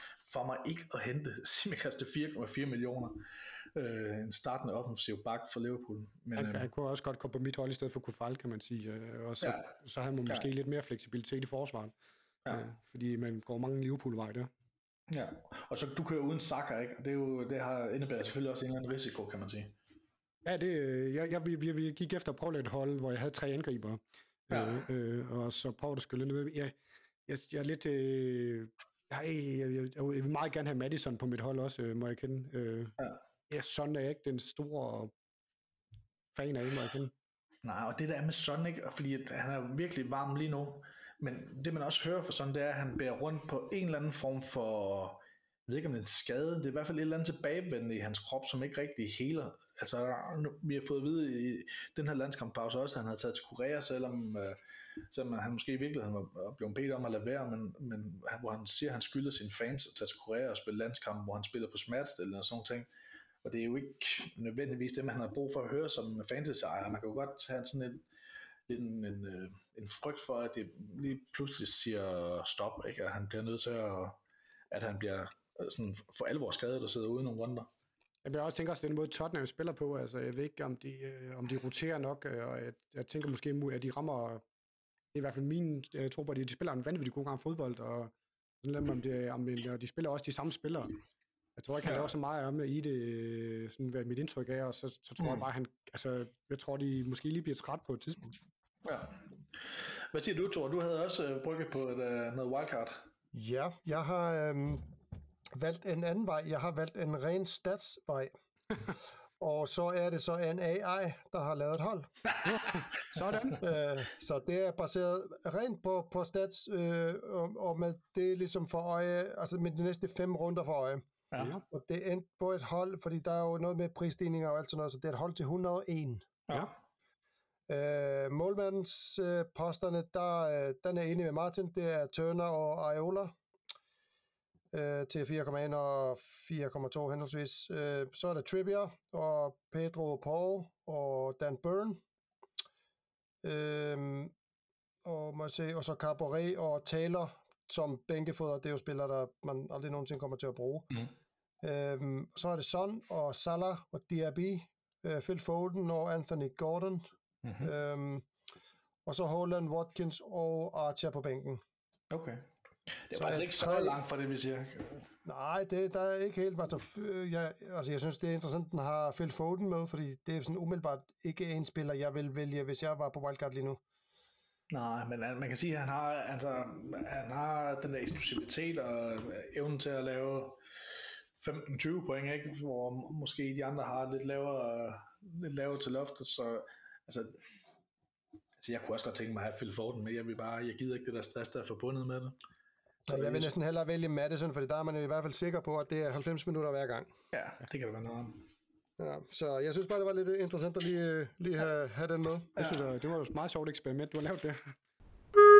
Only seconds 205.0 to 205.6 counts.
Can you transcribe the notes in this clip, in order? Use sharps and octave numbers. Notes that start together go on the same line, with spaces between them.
G#4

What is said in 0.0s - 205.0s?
for mig ikke at hente Simikas til 4,4 millioner øh, en startende offensiv bak for Liverpool. Men, han, øh, han kunne også godt komme på mit hold i stedet for Kufal, kan man sige. Øh, og så, ja, så har man måske ja. lidt mere fleksibilitet i forsvaret. Ja. Øh, fordi man går mange Liverpool-vej der. Ja, og så du kører uden Saka, ikke? Og det, er jo, det har indebærer selvfølgelig også en eller anden risiko, kan man sige. Ja, det, øh, jeg, jeg, vi, vi gik efter at prøve et hold, hvor jeg havde tre angriber. Ja. Øh, øh, og så prøvede at skylle ned. Jeg, jeg, jeg er lidt... Øh, jeg, jeg, jeg, jeg, vil meget gerne have Madison på mit hold også, øh, må jeg kende. Øh, ja ja, Son er ikke den store fan af, mig igen. Nej, og det der er med Son, ikke, fordi han er virkelig varm lige nu, men det man også hører for Son, det er, at han bærer rundt på en eller anden form for, jeg ved ikke om det er en skade, det er i hvert fald et eller andet tilbagevendende i hans krop, som ikke rigtig heler. Altså, vi har fået at vide i den her landskamppause også, at han havde taget til Korea, selvom, øh, selvom han måske i virkeligheden var blevet bedt om at lade være, men, men hvor han siger, at han skylder sine fans at tage til Korea og spille landskamp, hvor han spiller på smertestillende og sådan ting. Og det er jo ikke nødvendigvis det, man har brug for at høre som fantasy-ejer. Man kan jo godt have sådan en, en, en, en frygt for, at det lige pludselig siger stop, ikke? at han bliver nødt til at, at han bliver øh, sådan for alvor skadet og sidder ude nogle runder. Jeg også tænker også den måde Tottenham spiller på, altså jeg ved ikke om de, øh, om de roterer nok, øh, og jeg, jeg tænker måske at de rammer, det er i hvert fald min jeg tror på, at de spiller en vanvittig god gang fodbold, og sådan om, det, om de spiller også de samme spillere. Jeg tror ikke, han laver så meget om i det, sådan hvad mit indtryk er, og så, så tror mm. jeg bare, han, altså, jeg tror, de måske lige bliver træt på et tidspunkt. Ja. Hvad siger du, Thor? Du havde også uh, brygget på et, uh, noget wildcard. Ja, jeg har øhm, valgt en anden vej. Jeg har valgt en ren statsvej. og så er det så en AI, der har lavet et hold. Sådan. Øh, så det er baseret rent på, på stats, øh, og, og med det ligesom for øje, altså med de næste fem runder for øje. Ja. Og det endte på et hold, fordi der er jo noget med prisstigninger og alt sådan noget, så det er et hold til 101. Ja. Øh, målmandens øh, posterne, der, øh, den er enig med Martin, det er Turner og Areola øh, til 4,1 og 4,2 henholdsvis. Øh, så er der Trippier og Pedro Paul og Dan Byrne. Øh, og, må se, og så Cabaret og Taylor som bænkefoder, det er jo spillere, der man aldrig nogensinde kommer til at bruge. Mm. Øhm, så er det Son og Salah og Diaby, øh, Phil Foden og Anthony Gordon. Mm-hmm. Øhm, og så Holland, Watkins og Archer på bænken. Okay. Det er så faktisk ikke så tre... langt fra det, vi siger. Nej, det der er ikke helt. Altså, jeg, altså, jeg synes, det er interessant, at den har Phil Foden med, fordi det er sådan umiddelbart ikke en spiller, jeg vil vælge, hvis jeg var på wildcard lige nu. Nej, men man kan sige, at han har, altså, han har den der eksplosivitet og evnen til at lave 15-20 point, ikke? hvor måske de andre har lidt lavere, lidt lavere til loftet, så altså, altså jeg kunne også godt tænke mig at have Phil Foden med, jeg vil bare, jeg gider ikke det der stress, der er forbundet med det. Så jeg vil næsten hellere vælge Madison, for der er man jo i hvert fald sikker på, at det er 90 minutter hver gang. Ja, det kan det være noget om. Ja, så jeg synes bare, det var lidt interessant at lige, lige have, have den med. Jeg synes, det var et meget sjovt eksperiment, du har lavet det.